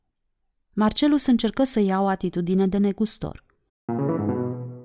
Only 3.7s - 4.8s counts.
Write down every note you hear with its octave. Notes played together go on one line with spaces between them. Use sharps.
A#2
C#3
E3
G#2
B2